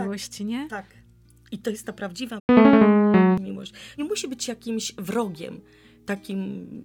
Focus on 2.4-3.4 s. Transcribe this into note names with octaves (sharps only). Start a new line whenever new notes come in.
B3
A3
C#4
A3
G#3
F#3